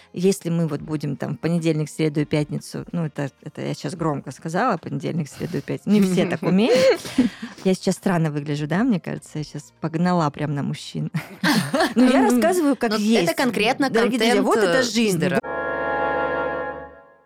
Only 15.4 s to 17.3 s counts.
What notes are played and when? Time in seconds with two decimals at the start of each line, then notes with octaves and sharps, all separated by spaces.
15.43 D2 E3 C4 C#4 A#4 G#5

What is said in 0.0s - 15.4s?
Если мы вот будем там в понедельник, среду и пятницу, ну это, это я сейчас громко сказала, понедельник, среду и пятницу. Не все так умеют. Я сейчас странно выгляжу, да, мне кажется? Я сейчас погнала прям на мужчин. Ну, я рассказываю, как Но есть. это конкретно контент, вот это э, жизнь. Тиндера.